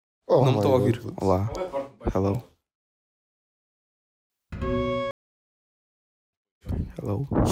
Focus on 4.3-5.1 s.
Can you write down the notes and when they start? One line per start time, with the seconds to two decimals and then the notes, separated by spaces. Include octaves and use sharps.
4.52 A2
4.61 B2 C#5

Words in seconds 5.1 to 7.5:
Hello.